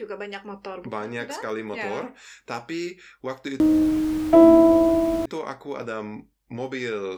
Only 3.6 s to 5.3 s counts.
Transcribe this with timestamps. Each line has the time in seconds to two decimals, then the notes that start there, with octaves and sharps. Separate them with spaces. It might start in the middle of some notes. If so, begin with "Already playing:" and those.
Already playing: D#4
4.33 E4